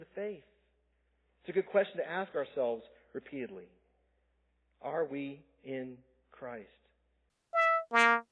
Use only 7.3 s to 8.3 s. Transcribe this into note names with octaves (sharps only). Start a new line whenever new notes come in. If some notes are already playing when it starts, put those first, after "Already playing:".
E5
A#3